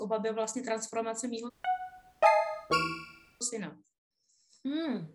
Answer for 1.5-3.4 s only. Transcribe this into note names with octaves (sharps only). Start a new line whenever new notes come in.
F#5
D#5 E5 G#5 A5 D#6 C7
D#2 E3 C#6 F6 D7 E7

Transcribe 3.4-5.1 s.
syna. Hmm.